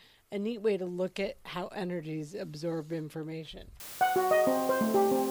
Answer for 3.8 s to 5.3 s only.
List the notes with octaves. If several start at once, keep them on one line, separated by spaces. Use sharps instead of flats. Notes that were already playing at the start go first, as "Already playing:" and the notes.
F#5
F#4
D#5
C4
C5
A3
G4
C4